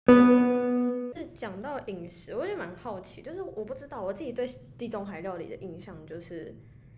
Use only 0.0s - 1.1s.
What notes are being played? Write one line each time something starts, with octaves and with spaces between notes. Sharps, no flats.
B3